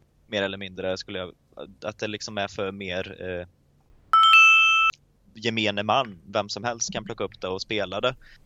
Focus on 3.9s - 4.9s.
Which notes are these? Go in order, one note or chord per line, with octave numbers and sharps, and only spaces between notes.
E6
G7
E7